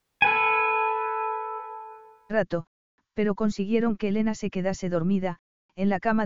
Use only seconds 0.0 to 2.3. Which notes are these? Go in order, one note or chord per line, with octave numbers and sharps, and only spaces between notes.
A4 B4 G#5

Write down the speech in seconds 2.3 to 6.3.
rato, pero consiguieron que Elena se quedase dormida, en la cama